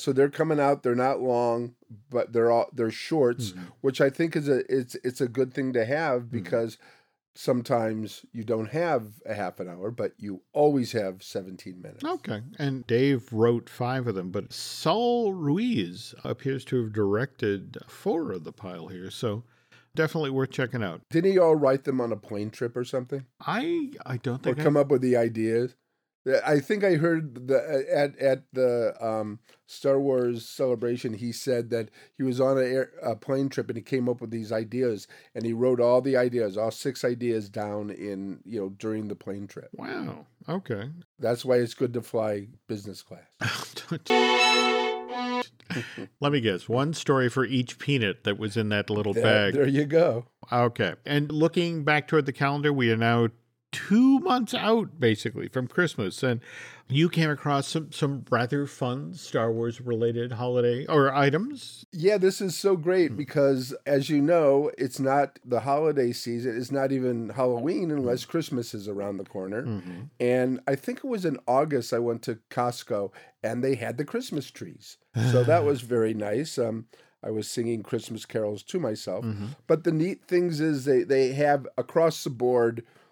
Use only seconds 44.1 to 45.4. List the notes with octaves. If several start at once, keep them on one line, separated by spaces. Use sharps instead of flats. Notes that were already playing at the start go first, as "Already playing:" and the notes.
Already playing: B3 F#4 A4
E6
B3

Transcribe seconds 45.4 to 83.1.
Let me guess. One story for each peanut that was in that little there, bag. There you go. Okay. And looking back toward the calendar, we are now two months out basically from Christmas. And you came across some, some rather fun Star Wars related holiday or items. Yeah, this is so great mm-hmm. because as you know, it's not the holiday season. It's not even Halloween unless mm-hmm. Christmas is around the corner. Mm-hmm. And I think it was in August I went to Costco and they had the Christmas trees. So that was very nice. Um, I was singing Christmas carols to myself. Mm-hmm. But the neat things is they, they have across the board